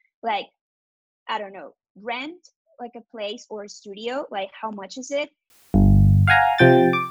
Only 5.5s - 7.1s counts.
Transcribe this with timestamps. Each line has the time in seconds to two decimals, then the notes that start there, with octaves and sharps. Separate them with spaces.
5.74 G1
6.27 F5 F#5 G#5 A#5
6.58 C3 F3 G5 A6
6.93 D6